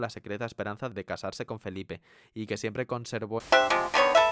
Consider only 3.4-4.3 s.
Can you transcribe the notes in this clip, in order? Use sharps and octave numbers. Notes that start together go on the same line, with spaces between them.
D4 G4 C5 E5
C3 F3 G#3
D3 D#3 B3 C#5
A4 B4 E5